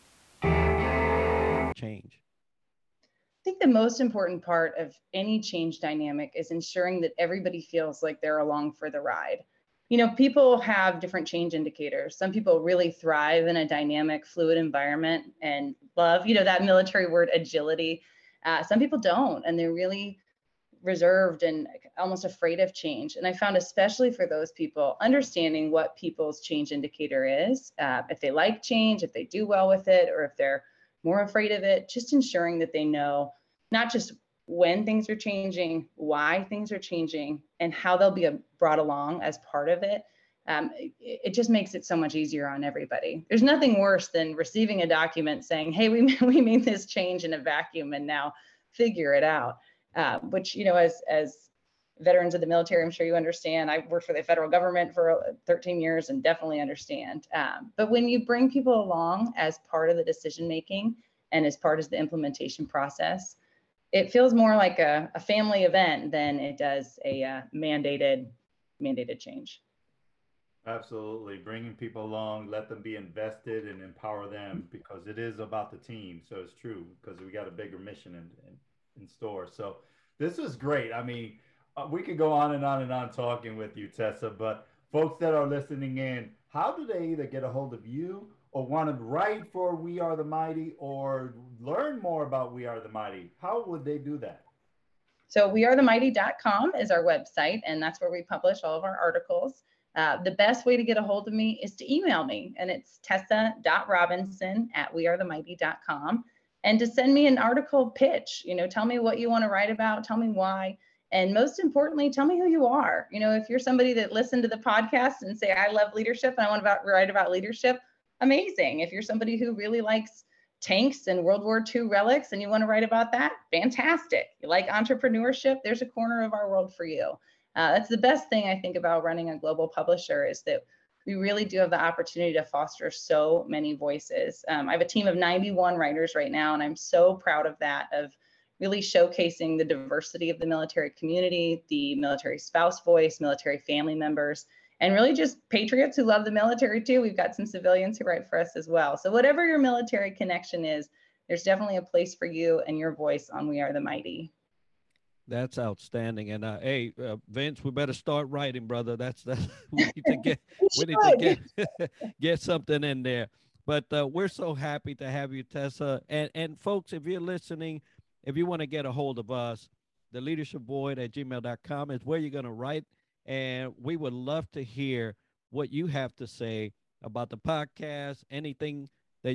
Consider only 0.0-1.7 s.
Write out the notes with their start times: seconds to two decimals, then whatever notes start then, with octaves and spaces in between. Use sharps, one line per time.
0.44 D#2 E3 A3 G4
0.80 C3 A3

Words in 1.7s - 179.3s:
change? I think the most important part of any change dynamic is ensuring that everybody feels like they're along for the ride. You know, people have different change indicators. Some people really thrive in a dynamic, fluid environment and love, you know, that military word agility. Uh, some people don't, and they're really reserved and almost afraid of change. And I found, especially for those people, understanding what people's change indicator is, uh, if they like change, if they do well with it, or if they're more afraid of it, just ensuring that they know not just when things are changing, why things are changing, and how they'll be brought along as part of it. Um, it, it, just makes it so much easier on everybody. There's nothing worse than receiving a document saying, "Hey, we we made this change in a vacuum, and now figure it out." Uh, which you know, as as veterans of the military, I'm sure you understand. I worked for the federal government for 13 years and definitely understand. Um, but when you bring people along as part of the decision making and as part of the implementation process, it feels more like a, a family event than it does a uh, mandated mandated change. Absolutely. Bringing people along, let them be invested and empower them because it is about the team. So it's true because we got a bigger mission in, in, in store. So this was great. I mean, uh, we could go on and on and on talking with you, Tessa, but folks that are listening in, how do they either get a hold of you or want to write for We Are the Mighty or learn more about We Are the Mighty? How would they do that? So wearethemighty.com is our website, and that's where we publish all of our articles. Uh, the best way to get a hold of me is to email me, and it's tessa.robinson at wearethemighty.com. And to send me an article pitch, you know, tell me what you want to write about, tell me why. And most importantly, tell me who you are. You know, if you're somebody that listened to the podcast and say, I love leadership and I want to write about leadership, amazing. If you're somebody who really likes tanks and World War II relics and you want to write about that, fantastic. You like entrepreneurship, there's a corner of our world for you. Uh, that's the best thing I think about running a global publisher is that we really do have the opportunity to foster so many voices. Um, I have a team of 91 writers right now, and I'm so proud of that, of really showcasing the diversity of the military community, the military spouse voice, military family members, and really just patriots who love the military too. We've got some civilians who write for us as well. So, whatever your military connection is, there's definitely a place for you and your voice on We Are the Mighty. That's outstanding. And uh, hey, uh, Vince, we better start writing, brother. That's that. We need to get we, need to get get something in there. But uh, we're so happy to have you, Tessa. And and folks, if you're listening, if you want to get a hold of us, the leadership void at gmail.com is where you're going to write. And we would love to hear what you have to say about the podcast, anything that